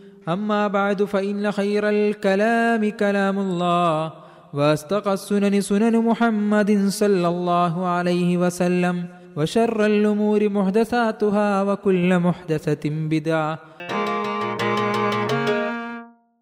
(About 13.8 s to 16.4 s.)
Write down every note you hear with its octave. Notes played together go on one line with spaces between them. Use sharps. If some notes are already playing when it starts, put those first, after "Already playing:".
Already playing: F3
G#3 A#3
A#3
A#3
A#2
A#2 G#3
A#2
A#2
A#2
C#3 A#3
G#3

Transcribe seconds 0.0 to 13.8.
أما بعد فإن خير الكلام كلام الله وأصدق السنن سنن محمد صلى الله عليه وسلم. وشر الأمور محدثاتها وكل محدثة بدعة